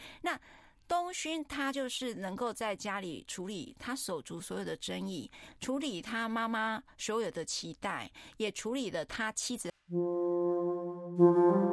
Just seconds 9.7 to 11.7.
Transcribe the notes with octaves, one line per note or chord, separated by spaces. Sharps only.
F3
F3
F3
G3